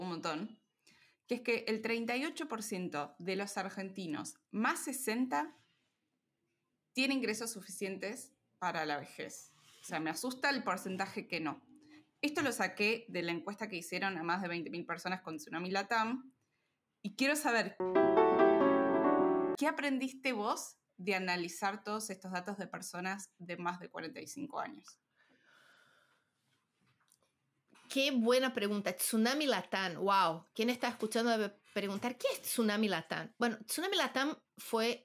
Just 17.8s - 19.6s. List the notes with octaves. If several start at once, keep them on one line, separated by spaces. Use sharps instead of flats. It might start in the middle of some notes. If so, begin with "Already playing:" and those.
Already playing: F#3
E4 G4
F#3
F#4 A4
F#3
E4 G4
F#3 C#4 E4
F#3 E4
D4 F#4
F#3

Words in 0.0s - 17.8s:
un montón, que es que el 38% de los argentinos más 60 tiene ingresos suficientes para la vejez. O sea, me asusta el porcentaje que no. Esto lo saqué de la encuesta que hicieron a más de 20.000 personas con Tsunami Latam. Y quiero saber,